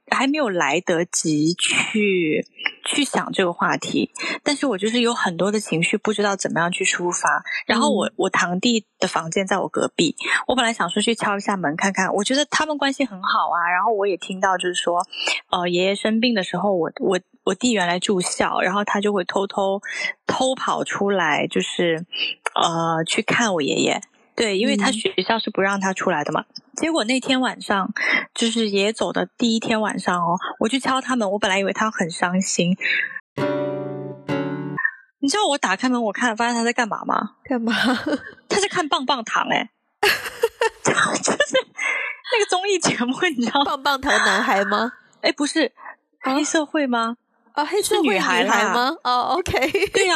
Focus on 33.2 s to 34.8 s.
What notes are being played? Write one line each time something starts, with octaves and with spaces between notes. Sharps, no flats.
C#3 G3 D4 F#4
D3 F#3 C#4